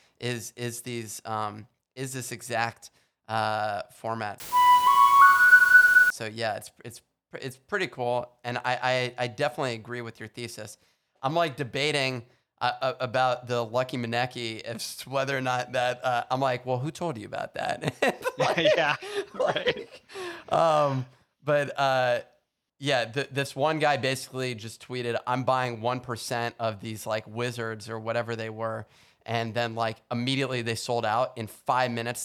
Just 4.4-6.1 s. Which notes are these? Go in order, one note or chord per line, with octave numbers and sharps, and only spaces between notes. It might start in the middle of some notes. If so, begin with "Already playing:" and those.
B5
C#6
F#6